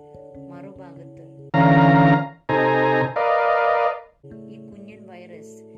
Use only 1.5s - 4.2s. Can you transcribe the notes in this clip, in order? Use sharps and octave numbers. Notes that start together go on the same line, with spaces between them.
D3 E3 C#4 F5 A#5
C3 D#4 A4 C5 G#5 A#5
A#4 B4 D5 D#5 F5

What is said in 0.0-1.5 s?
മറുഭാഗത്ത്